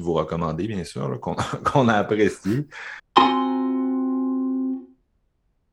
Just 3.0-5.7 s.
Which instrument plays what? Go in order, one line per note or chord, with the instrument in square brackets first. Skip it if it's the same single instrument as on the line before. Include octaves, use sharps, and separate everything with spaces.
[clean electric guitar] C4 F4 F#4 G#5 A#5 C6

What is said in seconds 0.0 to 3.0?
de vous recommander, bien sûr, qu'on a apprécié.